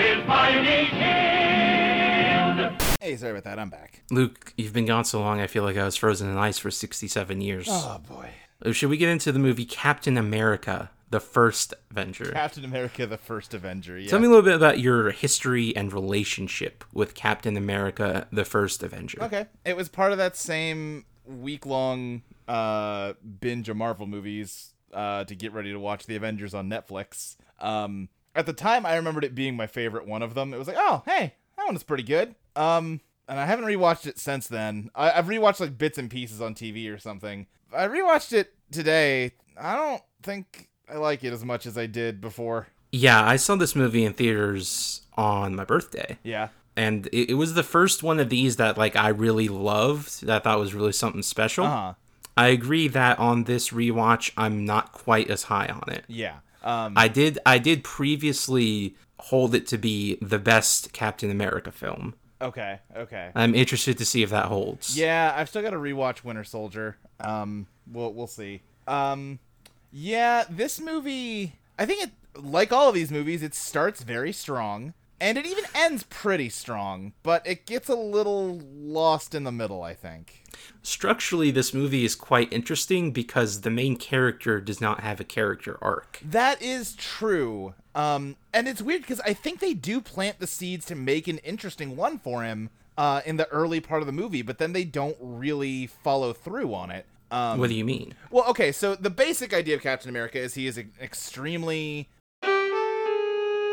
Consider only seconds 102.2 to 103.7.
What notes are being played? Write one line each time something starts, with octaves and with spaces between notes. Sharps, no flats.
G4
A4
G#4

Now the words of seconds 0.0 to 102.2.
his mighty shield. hey sorry about that i'm back Luke, you've been gone so long, I feel like I was frozen in ice for 67 years. oh boy Uh, Should we get into the movie Captain America, the first Avenger? captain america the first avenger yeah Tell me a little bit about your history and relationship with Captain America, the first Avenger. Okay. It was part of that same week long uh, binge of Marvel movies uh, to get ready to watch the Avengers on Netflix. Um, at the time, I remembered it being my favorite one of them. It was like, oh, hey, that one was pretty good. Um, and I haven't rewatched it since then. I- I've rewatched like bits and pieces on TV or something. I rewatched it today. I don't think I like it as much as I did before. Yeah, I saw this movie in theaters on my birthday. Yeah. And it, it was the first one of these that like I really loved, that I thought was really something special. Uh huh. I agree that on this rewatch I'm not quite as high on it. Yeah. Um, I did I did previously hold it to be the best Captain America film. okay. Okay. I'm interested to see if that holds. Yeah, I've still got to rewatch Winter Soldier. Um, we'll we'll see. Um, yeah, this movie, I think it like all of these movies, it starts very strong and it even ends pretty strong, but it gets a little lost in the middle, I think. Structurally this movie is quite interesting because the main character does not have a character arc. That is true. Um, and it's weird because I think they do plant the seeds to make an interesting one for him uh, in the early part of the movie, but then they don't really follow through on it. Um, what do you mean? Well, okay, so the basic idea of Captain America is he is an extremely